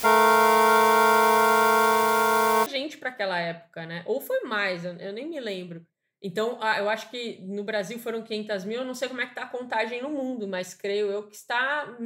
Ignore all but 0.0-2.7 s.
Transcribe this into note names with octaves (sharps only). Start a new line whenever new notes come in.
A3 A#4 F5